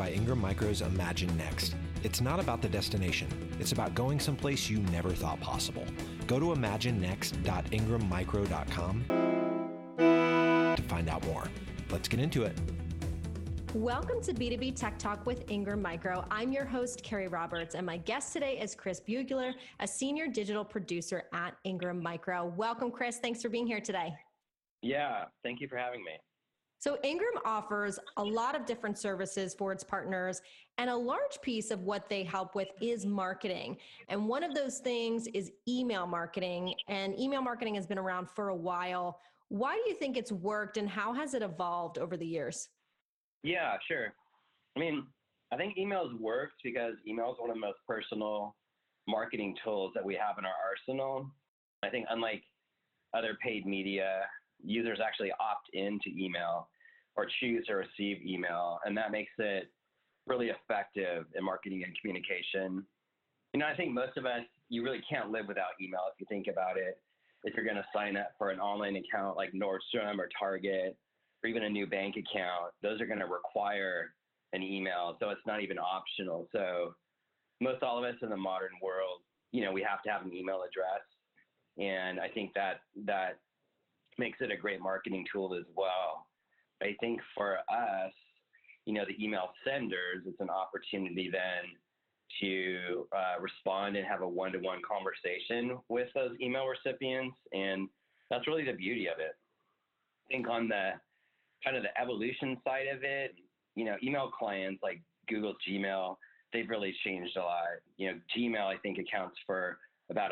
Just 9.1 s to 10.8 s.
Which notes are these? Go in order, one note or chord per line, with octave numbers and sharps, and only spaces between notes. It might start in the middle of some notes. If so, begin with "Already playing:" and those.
Already playing: F3 G#3 C4 E4
E3 B3 E4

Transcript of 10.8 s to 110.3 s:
to find out more. Let's get into it. Welcome to B2B Tech Talk with Ingram Micro. I'm your host, Carrie Roberts, and my guest today is Chris Bugler, a senior digital producer at Ingram Micro. Welcome, Chris. Thanks for being here today. Yeah, thank you for having me. So, Ingram offers a lot of different services for its partners, and a large piece of what they help with is marketing. And one of those things is email marketing, and email marketing has been around for a while. Why do you think it's worked, and how has it evolved over the years? Yeah, sure. I mean, I think emails worked because email is one of the most personal marketing tools that we have in our arsenal. I think unlike other paid media, users actually opt into email or choose to receive email, and that makes it really effective in marketing and communication. You know, I think most of us, you really can't live without email if you think about it. If you're going to sign up for an online account like Nordstrom or Target, even a new bank account, those are going to require an email. So it's not even optional. So most all of us in the modern world, you know, we have to have an email address. And I think that that makes it a great marketing tool as well. I think for us, you know, the email senders, it's an opportunity then to uh, respond and have a one-to-one conversation with those email recipients. And that's really the beauty of it. I think on the kind of the evolution side of it, you know, email clients like Google Gmail, they've really changed a lot. You know, Gmail I think accounts for about